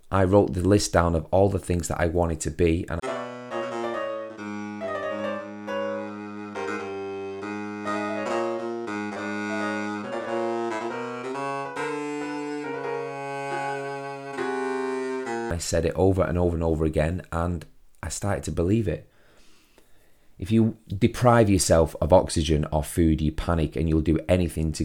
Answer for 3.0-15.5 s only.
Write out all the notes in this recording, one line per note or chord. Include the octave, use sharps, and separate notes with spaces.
C3
B2 D5 E5
A#2 C#5 D#5
B2
A#2
D5
A2 C#5 D#5
A2
G#2
G2 E5
D#5
D5
C#5 D#5
G#2
C#5
C5 D5
G#2
B4 C#5
G2 A#4 C5
G#2
G2
G#2
G#2 D#5
E5
D#5
E5
C#5 D#5
B2
A#2 C#5 D#5
A#2
G#2
G2
G#2 C5 D5
E5
C#5 D#5
B2 C#5
A#2 D5
A2
A#2 B4 C#5
A2
A#2
B2 A#4 C5
C3
C#3
B4
D3 A#4 C5
A4 B4
C#3 A#4
B4
G#4 A#4
F#4 G#4
C#3
C3 F#4 G#4
A#2